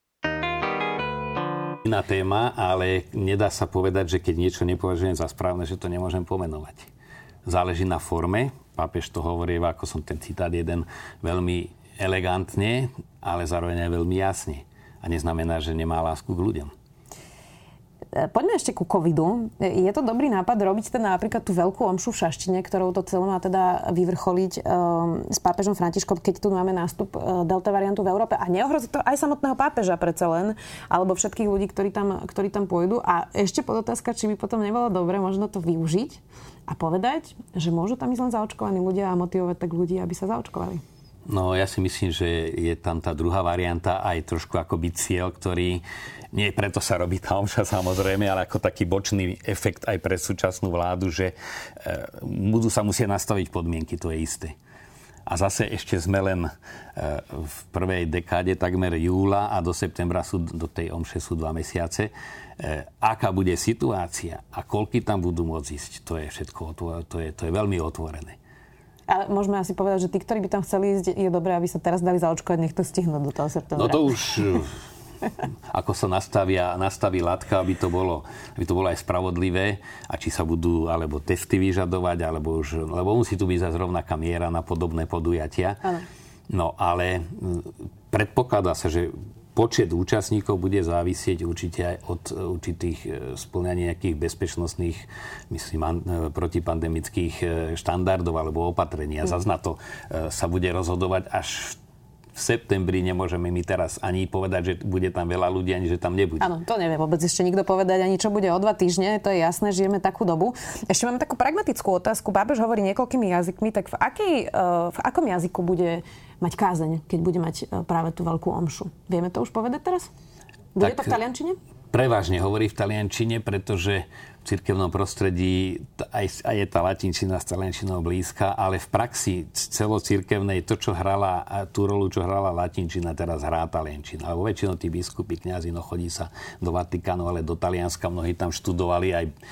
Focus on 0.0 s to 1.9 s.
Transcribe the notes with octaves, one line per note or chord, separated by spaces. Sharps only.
D#2 D#4
F4
D#3 G3 B3 G4
G#4
D2 B4
D3 F3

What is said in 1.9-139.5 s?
iná téma, ale nedá sa povedať, že keď niečo nepovažujem za správne, že to nemôžem pomenovať. záleží na forme. Pápež to hovorí, ako som ten citát jeden, veľmi elegantne, ale zároveň aj veľmi jasne. A neznamená, že nemá lásku k ľuďom. Poďme ešte ku covidu. Je to dobrý nápad robiť teda napríklad tú veľkú omšu v Šaštine, ktorou to celé má teda vyvrcholiť um, s pápežom Františkom, keď tu máme nástup delta variantu v Európe. A neohrozí to aj samotného pápeža predsa len, alebo všetkých ľudí, ktorí tam, ktorí tam pôjdu. A ešte podotázka, či by potom nebolo dobre možno to využiť a povedať, že môžu tam ísť len zaočkovaní ľudia a motivovať tak ľudí, aby sa zaočkovali. No ja si myslím, že je tam tá druhá varianta aj trošku akoby cieľ, ktorý nie preto sa robí tá omša samozrejme, ale ako taký bočný efekt aj pre súčasnú vládu, že e, budú sa musieť nastaviť podmienky, to je isté. A zase ešte sme len e, v prvej dekáde takmer júla a do septembra sú, do tej omše sú dva mesiace. E, aká bude situácia a koľky tam budú môcť ísť, to je všetko, to je, to je veľmi otvorené. Ale môžeme asi povedať, že tí, ktorí by tam chceli ísť, je dobré, aby sa teraz dali zaočkovať, nech to stihnú do toho septembra. No to už ako sa nastavia, nastaví látka, aby to, bolo, aby to bolo aj spravodlivé a či sa budú alebo testy vyžadovať, alebo už, lebo musí tu byť za rovnaká miera na podobné podujatia. Ano. No ale predpokladá sa, že počet účastníkov bude závisieť určite aj od e, určitých e, splňania nejakých bezpečnostných, myslím, e, protipandemických štandardov alebo opatrenia. Mm. Zas na to sa bude rozhodovať až v septembri nemôžeme my teraz ani povedať, že bude tam veľa ľudí, ani že tam nebude. Áno, to nevie vôbec ešte nikto povedať, ani čo bude o dva týždne, to je jasné, žijeme takú dobu. Ešte máme takú pragmatickú otázku. Pápež hovorí niekoľkými jazykmi, tak v, akej, v akom jazyku bude mať kázeň, keď bude mať e, práve tú veľkú omšu. Vieme to už povedať teraz? Bude tak, to v taliančine? Prevažne hovorí v taliančine, pretože v cirkevnom prostredí aj, aj je tá latinčina s taliančinou blízka, ale v praxi celocirkevnej to, čo hrala, tú rolu, čo hrala latinčina, teraz hrá taliančina. Lebo väčšinou tí biskupy, kňazi, no chodí sa do Vatikánu, ale do Talianska mnohí tam študovali, aj